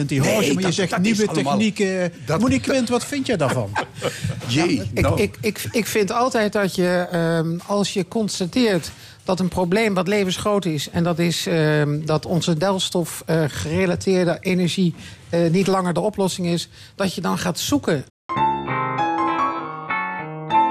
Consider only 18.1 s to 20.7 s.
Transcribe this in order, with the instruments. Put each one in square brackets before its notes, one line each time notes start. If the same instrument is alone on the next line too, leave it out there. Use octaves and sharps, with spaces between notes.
[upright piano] C6
[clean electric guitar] C#2 [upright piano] A5
[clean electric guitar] C3 D#3 G#3 C4
[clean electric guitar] E3 [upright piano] G#5
[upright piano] C6
[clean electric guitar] C4 E4
[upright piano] C#6
[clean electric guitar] D#3
F#3 C#4 F#4 A4
D#3
[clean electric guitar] A3 C4 [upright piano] A5